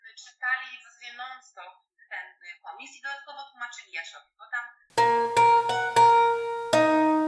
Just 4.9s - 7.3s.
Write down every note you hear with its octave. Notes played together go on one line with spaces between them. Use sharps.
A#3
A#4
F#5
A#4
D#4